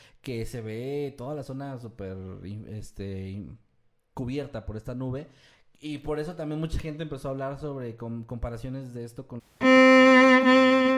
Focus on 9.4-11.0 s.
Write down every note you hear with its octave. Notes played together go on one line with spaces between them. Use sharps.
C4
C4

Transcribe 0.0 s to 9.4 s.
que se ve toda la zona súper este, cubierta por esta nube. Y por eso también mucha gente empezó a hablar sobre com- comparaciones de esto con